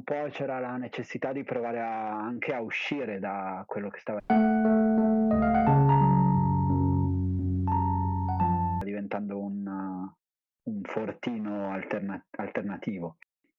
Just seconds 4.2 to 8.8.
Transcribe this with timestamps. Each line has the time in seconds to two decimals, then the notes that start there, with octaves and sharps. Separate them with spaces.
4.30 A3 F#5
4.65 A3
4.98 A3
5.31 C#2 D#5
5.42 F5
5.55 F#5
5.67 C#3 A5
5.89 A#5
6.01 F#3
6.35 F#2
6.69 F#2
7.04 F#2
7.38 F#2
7.68 A5
7.72 F#2 A#5
8.06 F#2
8.29 F#5
8.40 F3 A5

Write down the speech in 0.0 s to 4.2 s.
po' c'era la necessità di provare a, anche a uscire da quello che stava